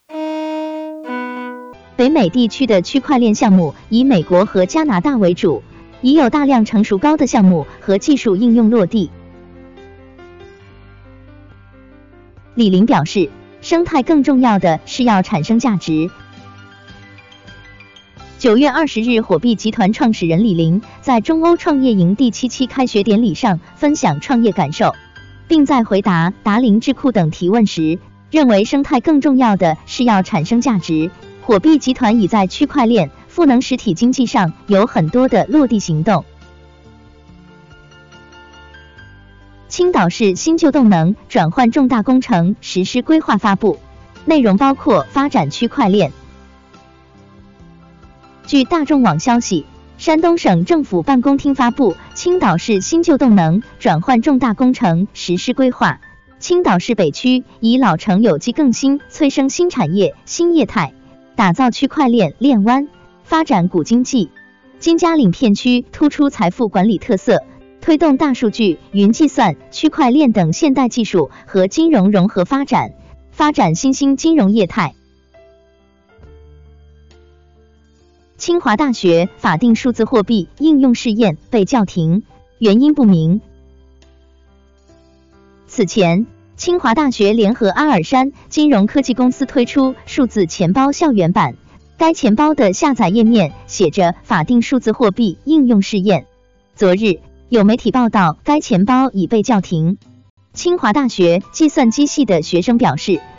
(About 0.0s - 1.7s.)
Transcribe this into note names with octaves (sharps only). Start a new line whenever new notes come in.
D#4
B3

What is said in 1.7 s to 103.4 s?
北美地区的区块链项目以美国和加拿大为主，已有大量成熟高的项目和技术应用落地。李林表示，生态更重要的是要产生价值。九月二十日，火币集团创始人李林在中欧创业营第七期开学典礼上分享创业感受，并在回答达林智库等提问时。认为生态更重要的是要产生价值。火币集团已在区块链赋能实体经济上有很多的落地行动。青岛市新旧动能转换重大工程实施规划发布，内容包括发展区块链。据大众网消息，山东省政府办公厅发布青岛市新旧动能转换重大工程实施规划。青岛市北区以老城有机更新催生新产业新业态，打造区块链链湾，发展古经济。金家岭片区突出财富管理特色，推动大数据、云计算、区块链等现代技术和金融融合发展，发展新兴金融业态。清华大学法定数字货币应用试验被叫停，原因不明。此前，清华大学联合阿尔山金融科技公司推出数字钱包校园版，该钱包的下载页面写着“法定数字货币应用试验”。昨日，有媒体报道该钱包已被叫停。清华大学计算机系的学生表示，